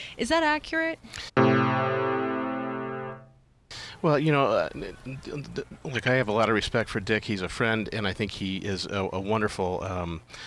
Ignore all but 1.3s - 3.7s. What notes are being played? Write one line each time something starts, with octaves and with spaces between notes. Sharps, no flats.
A2 C3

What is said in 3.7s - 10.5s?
Well, you know, uh, look, I have a lot of respect for Dick. He's a friend, and I think he is a, a wonderful um,